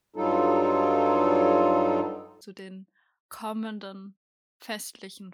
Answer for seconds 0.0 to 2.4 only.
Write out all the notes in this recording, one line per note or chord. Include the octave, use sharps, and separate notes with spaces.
G2 F#3 G3 D#4 F4 A4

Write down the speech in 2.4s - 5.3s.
zu den kommenden festlichen